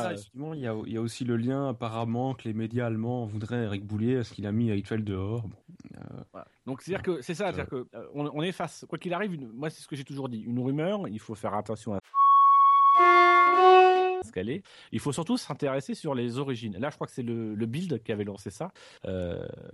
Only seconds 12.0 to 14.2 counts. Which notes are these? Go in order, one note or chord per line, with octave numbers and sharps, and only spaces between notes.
C#6
F4
F#4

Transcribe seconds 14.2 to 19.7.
ce qu'elle est. Il faut surtout s'intéresser sur les origines. Là, je crois que c'est le, le build qui avait lancé ça. Euh,